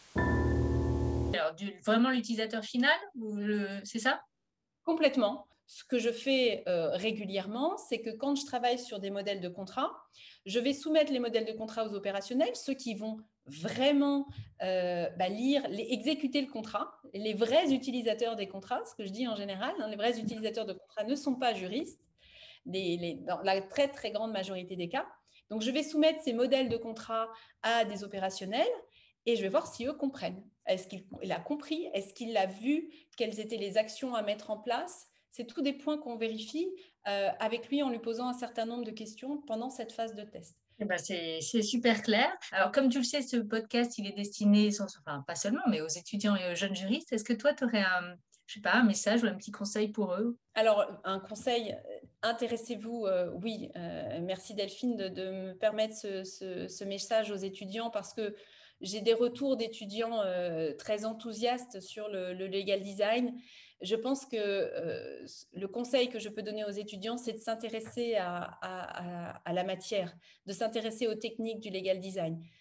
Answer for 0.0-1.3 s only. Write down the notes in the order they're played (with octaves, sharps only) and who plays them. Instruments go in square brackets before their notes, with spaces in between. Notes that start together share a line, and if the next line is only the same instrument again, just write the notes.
[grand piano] D#1 B1 B5 A6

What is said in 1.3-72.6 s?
Alors, du, vraiment l'utilisateur final C'est ça? Complètement. Ce que je fais euh, régulièrement, c'est que quand je travaille sur des modèles de contrat, je vais soumettre les modèles de contrat aux opérationnels, ceux qui vont vraiment euh, bah, lire, les, exécuter le contrat. Les vrais utilisateurs des contrats, ce que je dis en général, hein, les vrais utilisateurs de contrats ne sont pas juristes, dans la très très grande majorité des cas. Donc, je vais soumettre ces modèles de contrat à des opérationnels et je vais voir si eux comprennent. Est-ce qu'il a compris? Est-ce qu'il a vu Quelles étaient les actions à mettre en place? C'est tous des points qu'on vérifie avec lui en lui posant un certain nombre de questions pendant cette phase de test. Eh ben c'est super clair. Alors, comme tu le sais, ce podcast, il est destiné, enfin, pas seulement, mais aux étudiants et aux jeunes juristes. Est-ce que toi, tu aurais un, je sais pas, un message ou un petit conseil pour eux Alors, un conseil, intéressez-vous, euh, oui. Euh, merci Delphine de, me permettre ce, message aux étudiants parce que j'ai des retours d'étudiants euh, très enthousiastes sur le, legal design. Je pense que le conseil que je peux donner aux étudiants, c'est de s'intéresser à, la matière, de s'intéresser aux techniques du legal design.